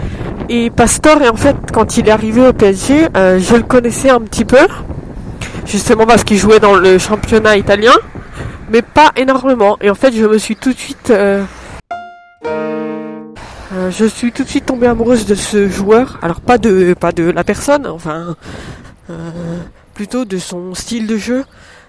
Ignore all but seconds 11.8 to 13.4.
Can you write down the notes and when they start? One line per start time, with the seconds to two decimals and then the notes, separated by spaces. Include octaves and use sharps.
11.91 F5
12.45 D#3 A3 D#4 A#4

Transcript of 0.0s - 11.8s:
Et Pastore, en fait, quand il est arrivé au PSG, euh, je le connaissais un petit peu, justement parce qu'il jouait dans le championnat italien, mais pas énormément. Et en fait, je me suis tout de suite, euh,